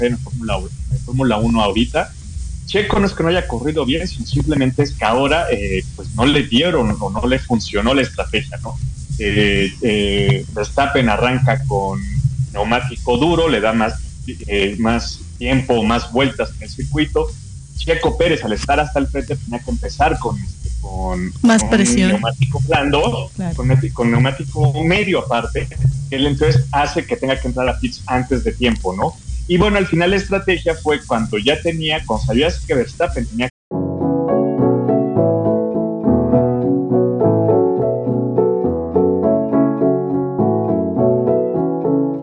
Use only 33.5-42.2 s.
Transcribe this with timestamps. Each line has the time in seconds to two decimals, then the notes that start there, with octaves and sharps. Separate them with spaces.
33.71 F#2 C#3 E3 C#4
34.00 C#3 E3 B3
34.28 C#3 A3 F#4 C#5
34.58 B2 F#3 C#4 A4 C#5
34.87 C#3 A3 F#4 A4 E5
35.15 A2 E3 B3 E4 C#5
35.45 A3 E4 B4
35.74 E3 A3 E4
36.04 E2 B2 A3
36.32 B2 B3 F#4 B4 E5
36.61 C#3 F#3 C#4
36.90 B2 F#3 B3 F#4 C#5
37.20 A2 E3 C#4 A4 E5
37.48 F#3 C#4 F#4 A4 C#5
37.77 B2 B3 A4 C#5 E5
38.06 B2 A3 C#4
38.36 F#3 B3 A4
38.64 E2 E3 B3
38.93 F#2 F#3 B3 A4
39.23 C#3 A3 E4 C#5 E5
39.51 C#3 A3 C#4 E4
39.80 C#3 F#3 C#4 A4 E5
40.10 C#3 F#3 C#4
40.38 A2 E3 A3 F#4
40.67 F#2 F#3 A3 E4
40.96 B2 A3 F#4 C#5 E5
41.26 F#3 B3 E4 A4 E5
41.54 E3 C#4 F#4
41.83 C#3 E3 C#4 A4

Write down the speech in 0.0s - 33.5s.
hay en Fórmula Fórmula 1 ahorita. Checo no es que no haya corrido bien, sino simplemente es que ahora eh, pues no le dieron o no le funcionó la estrategia, ¿no? Eh, Verstappen arranca con neumático duro, le da más, más tiempo, más vueltas en el circuito. Checo Pérez, al estar hasta el frente, tenía que empezar con con, más presión. neumático blando, con, neumático medio aparte, que él entonces hace que tenga que entrar a pits antes de tiempo, ¿no? Y bueno, al final la estrategia fue cuando ya tenía, cuando sabías que Verstappen tenía